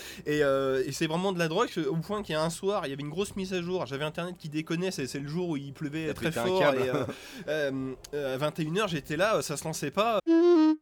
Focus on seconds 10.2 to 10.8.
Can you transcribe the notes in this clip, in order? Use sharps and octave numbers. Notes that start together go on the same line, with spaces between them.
E4
F4
D#4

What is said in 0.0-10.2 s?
Et, euh, et c'est vraiment de la drogue, au point qu'il y a un soir, il y avait une grosse mise à jour. J'avais internet qui déconnait, c'est le jour où il pleuvait très fort. Et, euh, euh, euh, à 21h, j'étais là, ça se lançait pas.